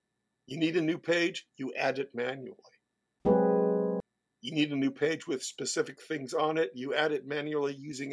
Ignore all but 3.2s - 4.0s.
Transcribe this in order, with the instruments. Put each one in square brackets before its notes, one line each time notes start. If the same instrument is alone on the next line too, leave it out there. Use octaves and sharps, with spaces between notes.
[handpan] F#3 G#3 C4 G4 G#4 B4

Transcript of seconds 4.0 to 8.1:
You need a new page with specific things on it, you add it manually using